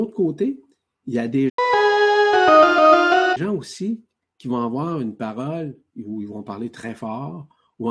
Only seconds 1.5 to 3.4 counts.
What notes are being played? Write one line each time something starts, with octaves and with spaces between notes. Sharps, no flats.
B4
G#4
F#4
D#4
F4
D#4
F4
F#4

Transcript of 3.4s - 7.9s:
gens aussi qui vont avoir une parole où ils vont parler très fort, ou